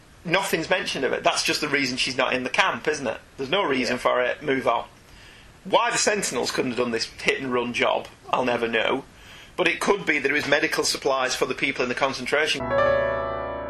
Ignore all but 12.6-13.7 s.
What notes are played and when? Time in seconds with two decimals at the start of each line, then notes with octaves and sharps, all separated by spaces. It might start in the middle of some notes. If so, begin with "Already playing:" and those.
Already playing: C#2 B2 E5
12.71 C#5
12.78 D5
12.86 C#5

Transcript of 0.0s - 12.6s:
nothing's mentioned of it. That's just the reason she's not in the camp, isn't it? There's no reason Yeah. for it. Move on. Why the Sentinels couldn't have done this hit and run job, I'll never know. But it could be that it was medical supplies for the people in the concentration